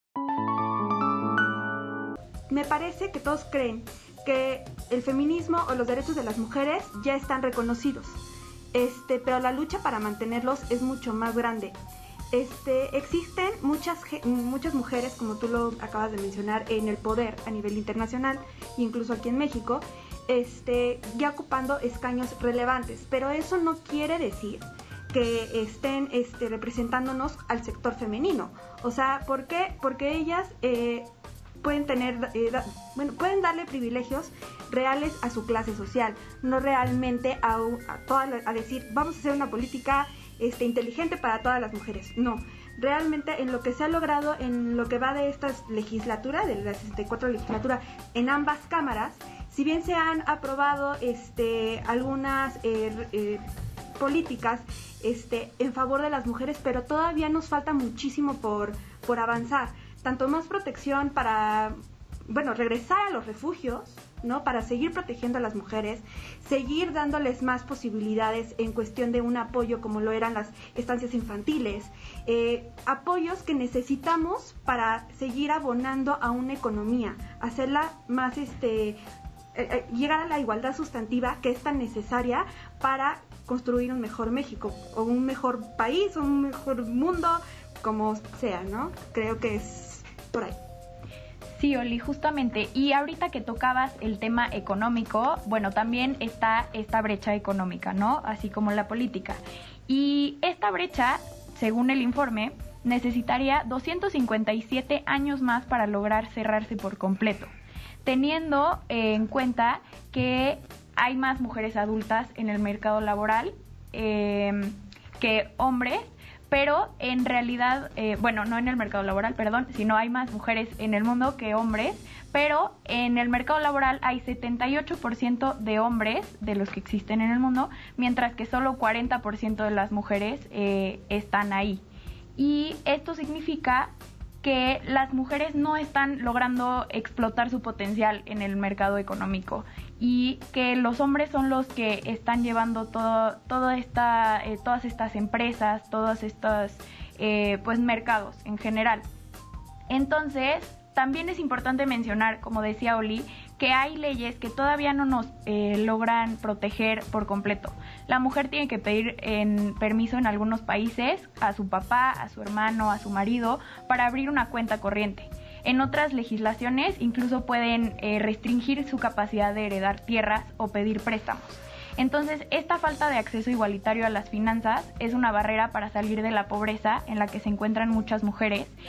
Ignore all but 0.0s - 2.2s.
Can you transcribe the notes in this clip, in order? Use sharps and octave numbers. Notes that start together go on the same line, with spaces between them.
C#4 B5
A5
A2 B5
C#6
A2 D6
G#3
D6
C#4 E6
A2
F#6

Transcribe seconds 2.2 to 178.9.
me parece que todos creen que el feminismo o los derechos de las mujeres ya están reconocidos, este, pero la lucha para mantenerlos es mucho más grande. Este, existen muchas, muchas mujeres, como tú lo acabas de mencionar, en el poder a nivel internacional, incluso aquí en México, este, ya ocupando escaños relevantes. Pero eso no quiere decir que estén este, representándonos al sector femenino. O sea, ¿por qué? Porque ellas eh, pueden tener, eh, bueno, pueden darle privilegios reales a su clase social, no realmente a, a, a decir, vamos a hacer una política este, inteligente para todas las mujeres. No, realmente en lo que se ha logrado en lo que va de esta legislatura, de la 64 legislatura, en ambas cámaras, si bien se han aprobado este, algunas eh, eh, políticas este, en favor de las mujeres, pero todavía nos falta muchísimo por, por avanzar. Tanto más protección para, bueno, regresar a los refugios, ¿no? Para seguir protegiendo a las mujeres, seguir dándoles más posibilidades en cuestión de un apoyo como lo eran las estancias infantiles, eh, apoyos que necesitamos para seguir abonando a una economía, hacerla más, este, eh, eh, llegar a la igualdad sustantiva que es tan necesaria para construir un mejor México o un mejor país o un mejor mundo, como sea, ¿no? Creo que es por ahí. Sí, Oli, justamente. Y ahorita que tocabas el tema económico, bueno, también está esta brecha económica, ¿no? Así como la política. Y esta brecha, según el informe, necesitaría 257 años más para lograr cerrarse por completo, teniendo en cuenta que hay más mujeres adultas en el mercado laboral eh, que hombres pero en realidad, eh, bueno, no en el mercado laboral, perdón, sino hay más mujeres en el mundo que hombres, pero en el mercado laboral hay 78% de hombres de los que existen en el mundo, mientras que solo 40% de las mujeres eh, están ahí. Y esto significa que las mujeres no están logrando explotar su potencial en el mercado económico y que los hombres son los que están llevando todo, toda esta, eh, todas estas empresas, todos estos eh, pues mercados en general. Entonces, también es importante mencionar, como decía Oli, que hay leyes que todavía no nos eh, logran proteger por completo. La mujer tiene que pedir en permiso en algunos países a su papá, a su hermano, a su marido para abrir una cuenta corriente. En otras legislaciones incluso pueden eh, restringir su capacidad de heredar tierras o pedir préstamos. Entonces, esta falta de acceso igualitario a las finanzas es una barrera para salir de la pobreza en la que se encuentran muchas mujeres